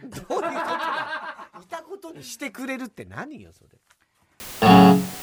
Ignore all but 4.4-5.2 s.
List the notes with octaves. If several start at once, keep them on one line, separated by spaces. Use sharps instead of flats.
A2 C#3 F#3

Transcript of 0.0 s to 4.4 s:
どういうことだ？いたことにしてくれるって何よそれ？